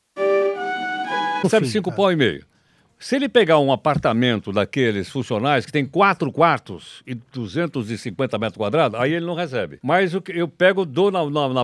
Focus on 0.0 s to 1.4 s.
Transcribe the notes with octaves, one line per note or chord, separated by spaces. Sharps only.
G4 D5
F#5
B4 G#5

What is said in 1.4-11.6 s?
recebe fim. cinco É. pau e meio. Se ele pegar um apartamento daqueles funcionais que tem quatro quartos e 250 metros quadrados, aí ele não recebe. Mas eu pego, dou na, na- na